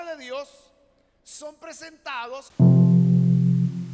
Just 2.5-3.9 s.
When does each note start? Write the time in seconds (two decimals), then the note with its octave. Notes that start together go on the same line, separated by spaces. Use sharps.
2.60 C3 F3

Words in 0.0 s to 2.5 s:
de Dios son presentados